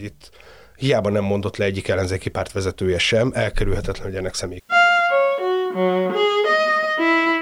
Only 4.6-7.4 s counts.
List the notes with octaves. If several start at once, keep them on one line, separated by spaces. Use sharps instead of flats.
F5
C#5
F#4
F#3
G#4
D#5
E4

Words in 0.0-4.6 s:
itt hiába nem mondott le egyik ellenzéki párt vezetője sem, elkerülhetetlen, hogy ennek személyi